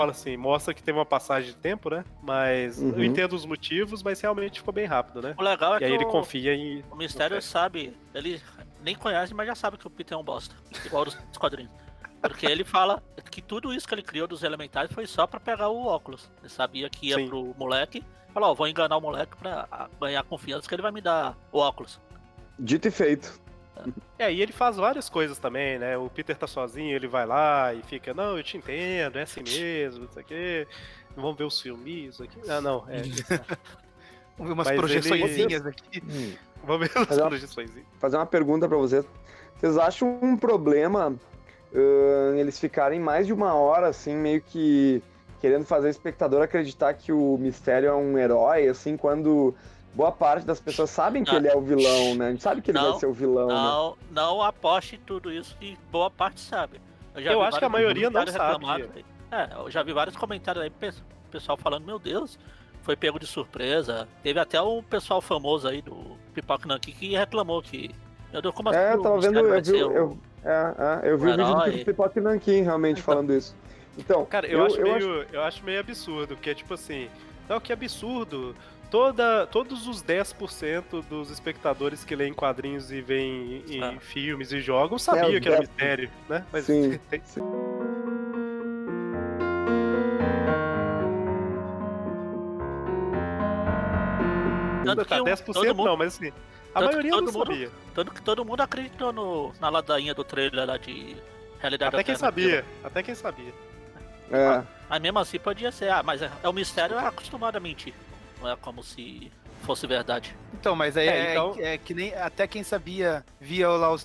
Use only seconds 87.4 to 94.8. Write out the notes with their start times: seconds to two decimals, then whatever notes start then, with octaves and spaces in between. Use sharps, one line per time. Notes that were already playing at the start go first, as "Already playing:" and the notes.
Already playing: F#3 G#3
87.53 B3
87.80 A#3
88.06 A#3
88.33 A#3
88.60 A#3
88.87 F3
89.13 F2
89.40 F4
89.67 A#3
89.93 B3
90.20 F2
90.47 D#3
90.73 G#2
91.00 F#3
91.27 F#2
91.53 G#3
91.80 G#3
92.06 F3
92.33 F3
92.59 C#2
92.86 F#3
93.13 F2
93.39 G#3
93.66 F#1
93.93 F#1
94.20 F3
94.46 F3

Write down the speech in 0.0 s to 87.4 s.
falo assim, mostra que teve uma passagem de tempo, né? Mas Uhum. eu entendo os motivos, mas realmente ficou bem rápido, né? O legal é E que aí ele o, confia em. o Mistério sabe, ele nem conhece, mas já sabe que o Peter é um bosta. Igual os quadrinhos. Porque ele fala que tudo isso que ele criou dos elementais foi só pra pegar o óculos. Ele sabia que ia Sim. pro moleque. Falou, ó, vou enganar o moleque pra ganhar confiança que ele vai me dar o óculos. Dito e feito. É, e ele faz várias coisas também, né? O Peter tá sozinho, ele vai lá e fica, não, eu te entendo, é assim mesmo, não sei o quê. Vamos ver os filmes aqui. Ah, não, é. Vamos ver umas Mas projeçõezinhas aqui. Hum. Vamos ver as Mas é uma- projeções. fazer uma pergunta pra vocês. Vocês acham um problema ahn, eles ficarem mais de uma hora, assim, meio que querendo fazer o espectador acreditar que o mistério é um herói, assim, quando boa parte das pessoas sabem que Não. ele é o vilão, né? A gente sabe que ele Não, vai ser o vilão, né? Não, não aposte tudo isso que boa parte sabe. já Eu vi acho que a maioria não sabe. É, eu já vi vários comentários aí, pe- pessoal falando, meu Deus, foi pego de surpresa. Teve até um pessoal famoso aí do Pipoca Nanki que reclamou que. Meu Deus, como É, assim? eu tava vendo, eu vi, eu, é, é, eu vi o o vídeo do Pipoca Nankin realmente Então. falando isso. Então, Cara, eu, acho meio, eu acho meio absurdo, porque é tipo assim, não, que absurdo. Toda, todos os 10% dos espectadores que leem quadrinhos e veem em Ah. filmes e jogam sabiam É, que era 10%. mistério, né? Mas Sim, tem- sim.